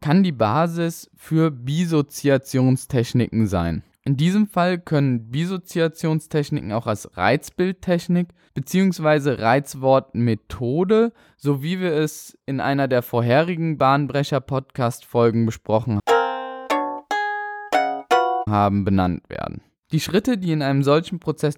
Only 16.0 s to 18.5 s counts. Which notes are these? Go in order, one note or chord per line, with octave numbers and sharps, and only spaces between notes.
C4 A#4 F5 G#5
B2 D4 C#5
G#4
C#3 D#5 F#5
F4 F#4 B4 F#5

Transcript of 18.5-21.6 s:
haben, benannt werden. Die Schritte, die in einem solchen Prozess